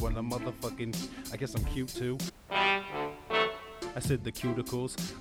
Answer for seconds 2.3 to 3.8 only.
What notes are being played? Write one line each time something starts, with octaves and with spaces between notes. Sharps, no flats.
E2 B2 G3
D2 D3
D2 C3 E3 F#3 A3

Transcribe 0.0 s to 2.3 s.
Wanna motherfucking? I guess I'm cute too.